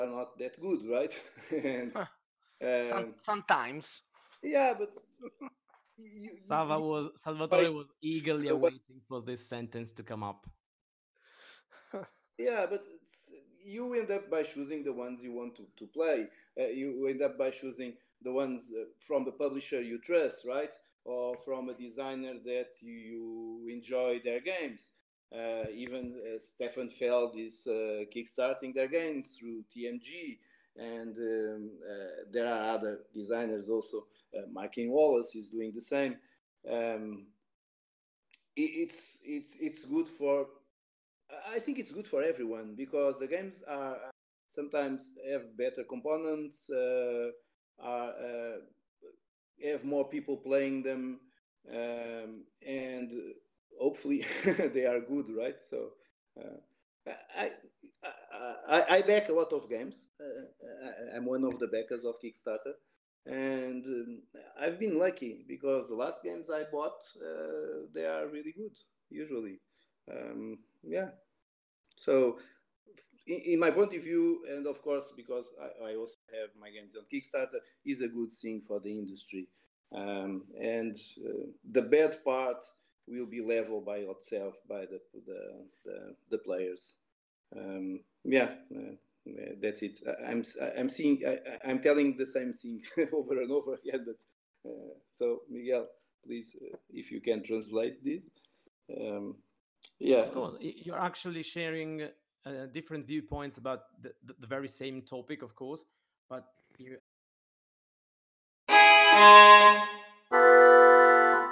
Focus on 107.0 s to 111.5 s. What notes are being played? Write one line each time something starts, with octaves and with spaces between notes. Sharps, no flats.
E4 G#4
G#3
B3 F4 G4 A4 B4 B5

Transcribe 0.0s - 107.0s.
not that good, right? and um, sometimes. Yeah, but you, Sava was Salvatore was eagerly awaiting for this sentence to come up. yeah, but you end up by choosing the ones you want to, to play. Uh, you end up by choosing the ones from the publisher you trust, right? Or from a designer that you, enjoy their games. Uh, even uh, Stefan Feld is uh, kickstarting their games through TMG, and um, uh, there are other designers also. Uh, Martin Wallace is doing the same. Um, it, it's it's it's good for. I think it's good for everyone because the games are sometimes have better components, uh, are have more people playing them, um, and hopefully they are good, right? So uh, I, I, I back a lot of games. Uh, I'm one of the backers of Kickstarter, and um, I've been lucky because the last games I bought uh, they are really good usually. Um, yeah, so in, in, my point of view, and of course because I, I, also have my games on Kickstarter, is a good thing for the industry. Um, and uh, the bad part will be leveled by itself by the the the, the players. Um, yeah, uh, that's it. I'm I'm seeing I, am telling the same thing over and over again. But uh, so Miguel, please, uh, if you can translate this. Um, yeah, of course. You're actually sharing uh, different viewpoints about the, the, the very same topic, of course. But you